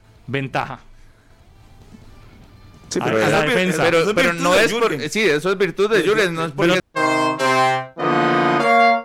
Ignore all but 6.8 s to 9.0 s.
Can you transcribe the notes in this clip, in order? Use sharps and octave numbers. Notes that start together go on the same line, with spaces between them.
C3 D#3 C5
C3 C4
D3 E3 F3 A#3 B3 D#5
A#3 A#4 C#5 F5